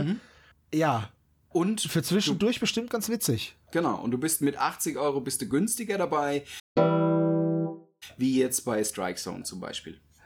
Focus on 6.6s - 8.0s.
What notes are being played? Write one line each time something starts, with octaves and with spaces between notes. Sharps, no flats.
E3 G3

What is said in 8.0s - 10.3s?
wie jetzt bei Strike Zone zum Beispiel.